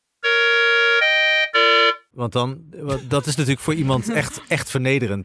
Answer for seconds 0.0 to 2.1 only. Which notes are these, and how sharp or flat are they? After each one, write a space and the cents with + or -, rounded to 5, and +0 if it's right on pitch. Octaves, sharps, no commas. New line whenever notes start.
A#4 +0 C#5 +15
D#5 +0 G5 +0
F4 -40 A#4 -45 D5 -20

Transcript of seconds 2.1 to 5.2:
Want dan, dat is natuurlijk voor iemand echt, echt vernederend.